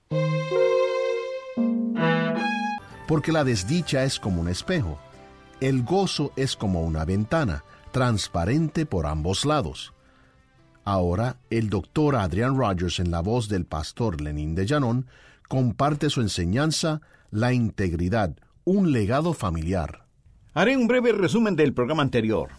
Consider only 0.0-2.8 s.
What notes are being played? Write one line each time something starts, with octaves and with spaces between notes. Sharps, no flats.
D#3 C5
F#4 A#4
G#3 A#3
E3
G#5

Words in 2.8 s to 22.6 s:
porque la desdicha es como un espejo. El gozo es como una ventana, transparente por ambos lados. Ahora, el doctor Adrian Rogers, en la voz del pastor Lenín de Llanón, comparte su enseñanza, la integridad, un legado familiar. Haré un breve resumen del programa anterior.